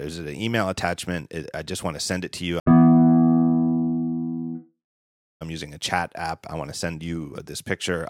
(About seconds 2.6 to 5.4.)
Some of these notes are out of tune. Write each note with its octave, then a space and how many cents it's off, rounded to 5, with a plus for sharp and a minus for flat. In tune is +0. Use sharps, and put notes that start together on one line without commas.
E3 +0 B3 +0